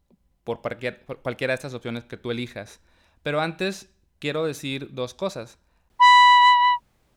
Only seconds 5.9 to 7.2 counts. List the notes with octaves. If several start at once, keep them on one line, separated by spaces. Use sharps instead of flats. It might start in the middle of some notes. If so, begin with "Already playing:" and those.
B5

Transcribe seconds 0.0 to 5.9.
por, cualquier, cualquiera de estas opciones que tú elijas. Pero antes quiero decir dos cosas.